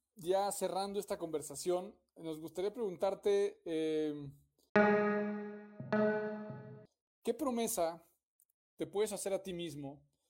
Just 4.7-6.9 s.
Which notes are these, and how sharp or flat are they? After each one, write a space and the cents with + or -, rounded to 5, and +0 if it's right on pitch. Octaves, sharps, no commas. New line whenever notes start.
G#3 +0
G#3 +40